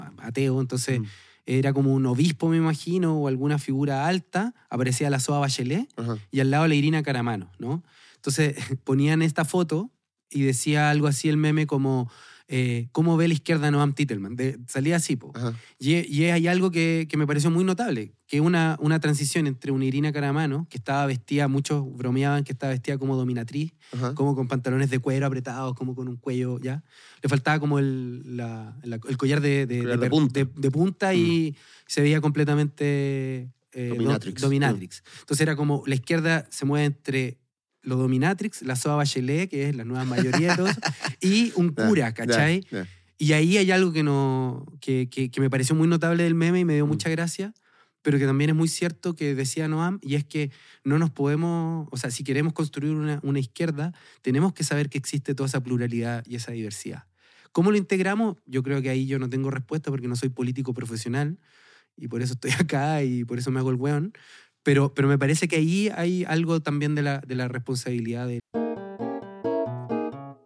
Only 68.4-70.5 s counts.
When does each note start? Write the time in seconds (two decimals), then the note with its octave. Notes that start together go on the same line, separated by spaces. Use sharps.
68.54 A#3 D#4 G#4
68.76 G3
68.99 A#3 C#4 G4
69.22 G3
69.44 C#4 E4 A#4
69.66 B2
69.89 A#3 D#4 G#4
70.12 C#3